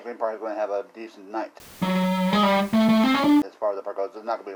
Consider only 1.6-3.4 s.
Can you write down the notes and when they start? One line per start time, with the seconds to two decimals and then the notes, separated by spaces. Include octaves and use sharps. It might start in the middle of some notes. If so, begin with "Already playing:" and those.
1.82 F#3
2.33 G#3
2.43 G3
2.73 A3
2.89 A3
3.04 C4
3.14 C#4
3.24 D4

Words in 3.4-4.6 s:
as far as the part goes. It's not going